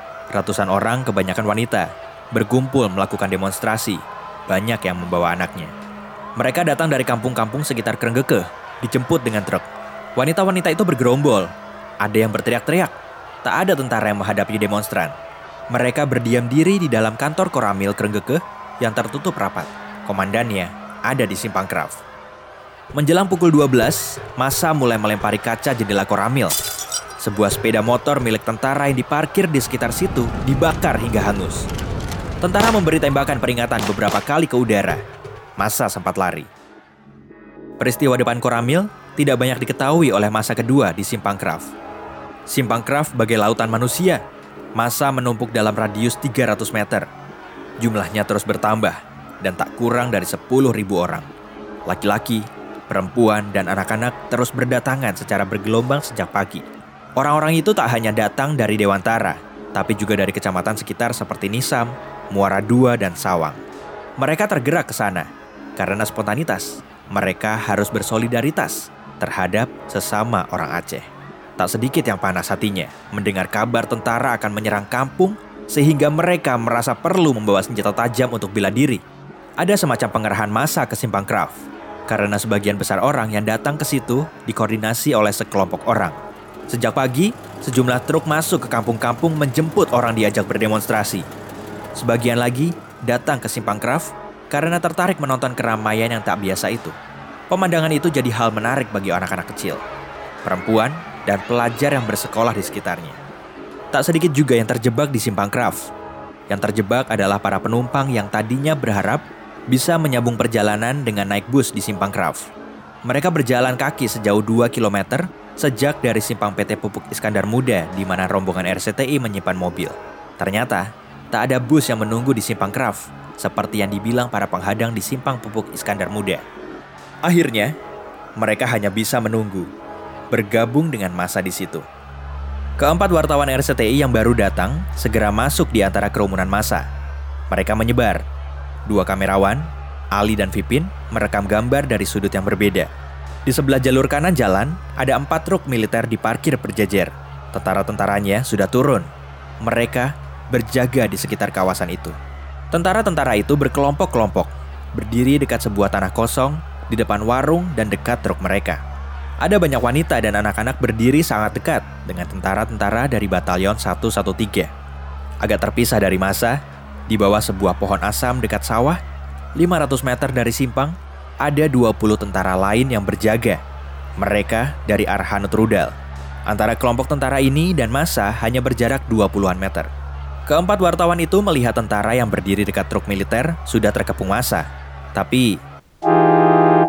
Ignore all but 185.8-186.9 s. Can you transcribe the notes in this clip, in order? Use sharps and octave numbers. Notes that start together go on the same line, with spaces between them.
E3 D#4 F4 G4 G#4